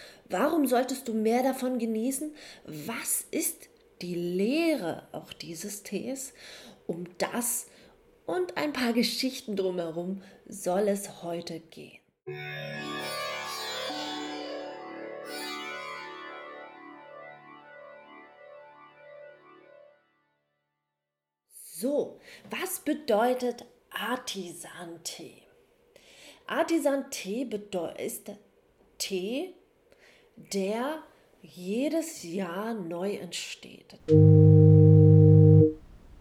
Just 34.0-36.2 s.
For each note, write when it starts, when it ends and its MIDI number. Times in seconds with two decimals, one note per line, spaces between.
34.10 35.60 44
34.10 35.60 51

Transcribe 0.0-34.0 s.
Warum solltest du mehr davon genießen? Was ist die Lehre auch dieses Tees? Um das und ein paar Geschichten drumherum soll es heute gehen. So, was bedeutet Artisan-Tee. Artisan-Tee ist Tee, der jedes Jahr neu entsteht.